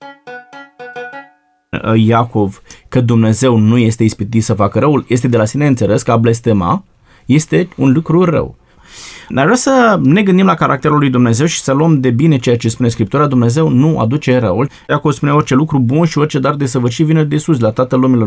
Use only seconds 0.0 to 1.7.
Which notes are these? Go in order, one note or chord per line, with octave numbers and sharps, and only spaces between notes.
C#4
B3
C#4
B3
B3
C#4